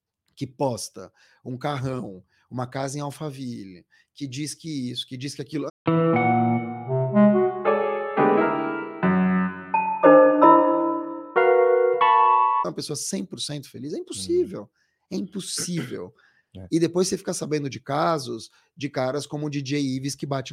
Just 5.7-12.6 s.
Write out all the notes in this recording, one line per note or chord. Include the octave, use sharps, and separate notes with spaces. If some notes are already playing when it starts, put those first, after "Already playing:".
E3
A#2 F#5
C3
G#3
F#4
G#4 A4 C#5 D5 G#5
D3 G#3 A3 B3 G4 G#4
E4 A#4
F#2
A5
D4 D#4 A#4 C5 D#5 D6
E4 D#5 B5 E6
F#4 A#4 B4 F5
A5 B5 C#6